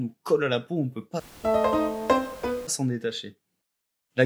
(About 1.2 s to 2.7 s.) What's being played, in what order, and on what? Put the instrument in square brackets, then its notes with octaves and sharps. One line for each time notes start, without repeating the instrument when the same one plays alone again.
[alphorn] A3 [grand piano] E5
[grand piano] D#5
C5
[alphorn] A3 [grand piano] D#4 D#5
[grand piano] C4 C5
B3 B4